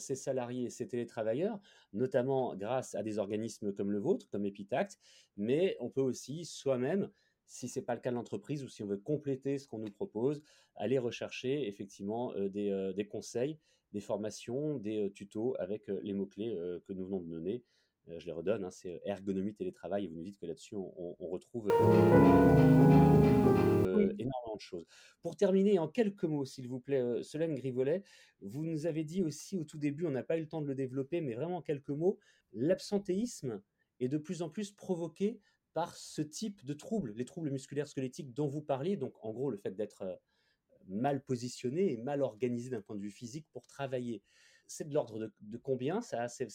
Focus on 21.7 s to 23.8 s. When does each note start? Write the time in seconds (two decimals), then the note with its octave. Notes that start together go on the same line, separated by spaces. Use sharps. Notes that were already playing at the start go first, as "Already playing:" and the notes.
Already playing: A#4
21.79 A2 F3 G#3
22.12 D2 C#3 F#3 A3 B4
22.45 C2 C3 D#3
22.78 D#2 C#3 F#3 A3 G#4
23.10 C2 B2 G#3
23.44 G#2 F3 A3 G4